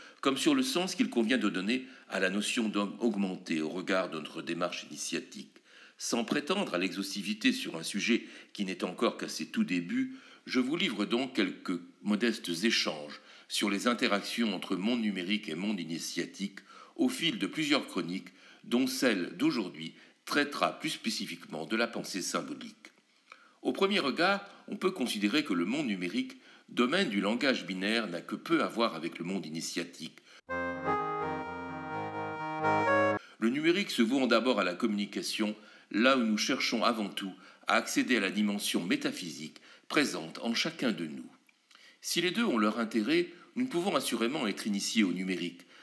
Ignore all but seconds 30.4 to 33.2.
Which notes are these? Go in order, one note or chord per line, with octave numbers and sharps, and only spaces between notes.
F2 C5
D#3
G#4
D#3
F2 A#4
F2
D#3
G#2
D#3
D#3
G#2 A#4
G#2 C#5